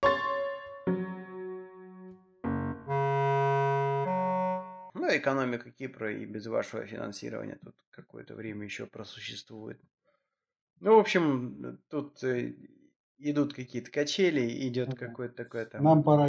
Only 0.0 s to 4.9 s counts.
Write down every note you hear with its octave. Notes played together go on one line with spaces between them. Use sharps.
C#5 C6 A6
F#3
F#1
C#3
F#3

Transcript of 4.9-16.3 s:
ну, экономика Кипра и без вашего финансирования тут какое-то время еще просуществует. Ну, в общем, тут э, идут какие-то качели, идет какой-то такой там... Нам пора